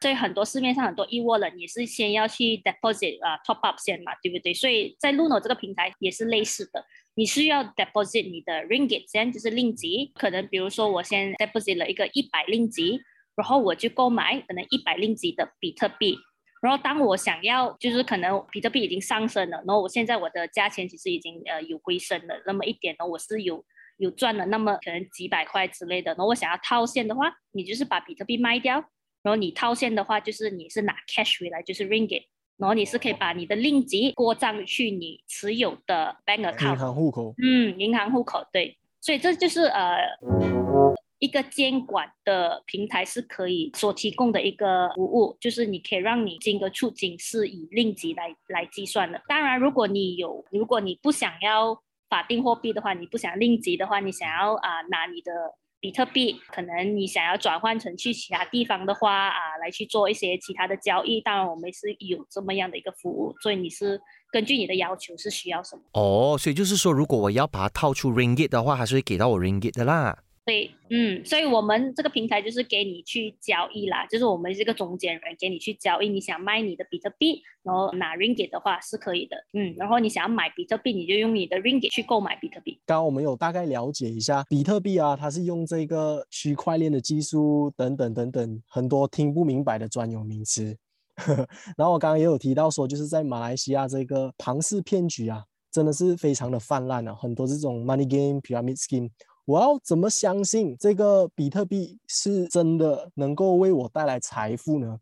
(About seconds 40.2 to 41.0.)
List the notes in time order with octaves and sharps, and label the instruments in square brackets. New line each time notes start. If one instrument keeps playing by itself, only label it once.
[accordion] B2
[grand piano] F#2 [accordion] A2
[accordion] B2
B2
[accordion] C#3 [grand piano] F#3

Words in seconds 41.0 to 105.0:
一个监管的平台是可以所提供的一个服务，就是你可以让你金额出金是以令吉来来计算的。当然，如果你有，如果你不想要。法定货币的话，你不想令吉的话，你想要啊拿你的比特币，可能你想要转换成去其他地方的话啊，来去做一些其他的交易。当然，我们是有这么样的一个服务，所以你是根据你的要求是需要什么？哦，所以就是说，如果我要把它套出 ringgit 的话，还是会给到我 ringgit 的啦。对，嗯，所以我们这个平台就是给你去交易啦，就是我们这个中间人给你去交易。你想卖你的比特币，然后拿 ringgit 的话是可以的，嗯，然后你想要买比特币，你就用你的 ringgit 去购买比特币。刚刚我们有大概了解一下比特币啊，它是用这个区块链的技术等等等等很多听不明白的专有名词。然后我刚刚也有提到说，就是在马来西亚这个庞氏骗局啊，真的是非常的泛滥啊，很多这种 money game pyramid scheme。我要怎么相信这个比特币是真的能够为我带来财富呢？